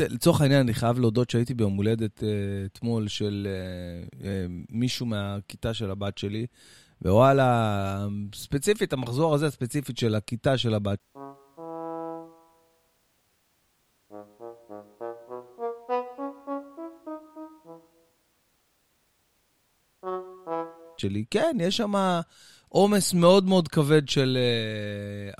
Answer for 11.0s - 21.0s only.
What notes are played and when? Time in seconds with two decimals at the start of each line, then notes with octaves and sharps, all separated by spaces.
11.15 C#3
11.58 E3
14.11 G#2
14.40 A#2
14.69 G#2
15.00 A#2
15.29 B2
15.59 A#3
15.89 B3
16.18 C#4
16.47 C#4
16.77 E4
17.07 D#4
17.36 D#4
17.66 E3
20.03 F#3
20.47 E3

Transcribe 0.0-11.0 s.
לצורך העניין, אני חייב להודות שהייתי ביום הולדת uh, אתמול של מישהו מהכיתה של הבת שלי, ווואלה, ספציפית, המחזור הזה הספציפית של הכיתה של הבת